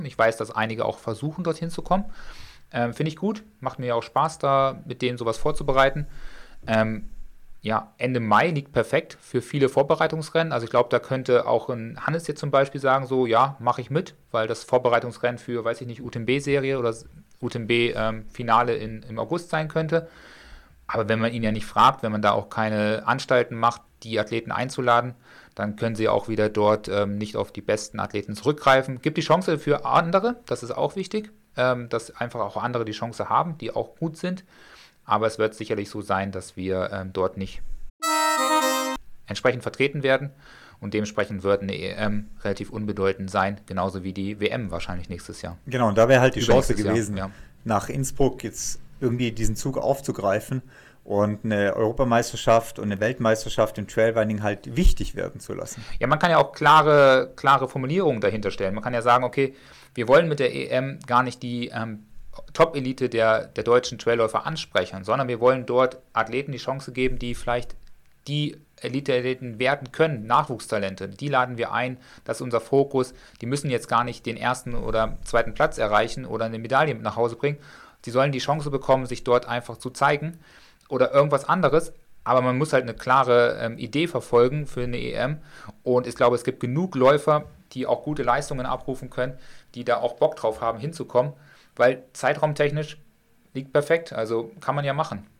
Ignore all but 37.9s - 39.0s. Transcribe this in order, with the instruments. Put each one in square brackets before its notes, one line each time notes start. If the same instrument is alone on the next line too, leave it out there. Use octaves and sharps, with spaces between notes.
[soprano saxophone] D#4 [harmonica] E5
[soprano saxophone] C4 [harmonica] D#5
[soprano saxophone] D#4
[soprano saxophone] C4 [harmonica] C5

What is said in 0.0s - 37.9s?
Ich weiß, dass einige auch versuchen, dorthin zu kommen. Ähm, Finde ich gut. Macht mir auch Spaß, da mit denen sowas vorzubereiten. Ähm, ja, Ende Mai liegt perfekt für viele Vorbereitungsrennen. Also ich glaube, da könnte auch ein Hannes jetzt zum Beispiel sagen, so ja, mache ich mit, weil das Vorbereitungsrennen für, weiß ich nicht, UTMB-Serie oder UTMB-Finale ähm, im August sein könnte. Aber wenn man ihn ja nicht fragt, wenn man da auch keine Anstalten macht, die Athleten einzuladen, dann können sie auch wieder dort ähm, nicht auf die besten Athleten zurückgreifen. Gibt die Chance für andere, das ist auch wichtig, ähm, dass einfach auch andere die Chance haben, die auch gut sind. Aber es wird sicherlich so sein, dass wir ähm, dort nicht